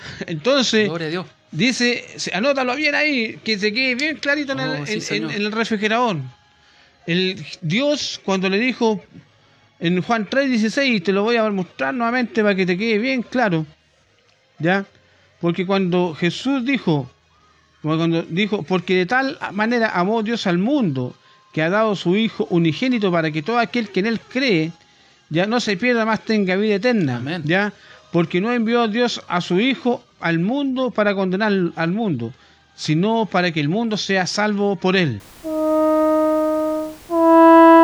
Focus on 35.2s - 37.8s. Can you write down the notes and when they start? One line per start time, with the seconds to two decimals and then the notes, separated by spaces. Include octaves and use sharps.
35.45 D#4
37.11 E4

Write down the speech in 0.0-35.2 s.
Entonces, Gloria a Dios. dice, anótalo bien ahí, que se quede bien clarito en, Oh, el, sí, en- Señor. en el refrigerador. El Dios, cuando le dijo en Juan 3:16, y te lo voy a mostrar nuevamente para que te quede bien claro, ¿ya? Porque cuando Jesús dijo, cuando dijo, porque de tal manera amó Dios al mundo, que ha dado su Hijo unigénito para que todo aquel que en él cree, ya no se pierda más, tenga vida eterna, Amén. ya, porque no envió Dios a su Hijo al mundo para condenar al mundo, sino para que el mundo sea salvo por él.